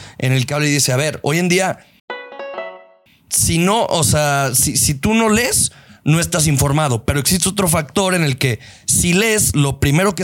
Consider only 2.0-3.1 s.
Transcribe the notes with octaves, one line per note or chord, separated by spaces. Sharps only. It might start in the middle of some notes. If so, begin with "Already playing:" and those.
C#4 B4
C#4
C#5
F#3 E5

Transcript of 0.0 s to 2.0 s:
en el que habla y dice, a ver, hoy en día,